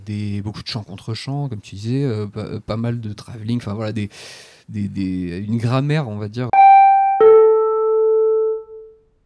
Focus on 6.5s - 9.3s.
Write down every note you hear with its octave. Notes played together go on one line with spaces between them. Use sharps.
G5
A4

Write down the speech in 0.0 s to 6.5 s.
des, beaucoup de chants contre chants, comme tu disais, pas, pas mal de travelling, enfin voilà, des, des, des- une grammaire, on va dire,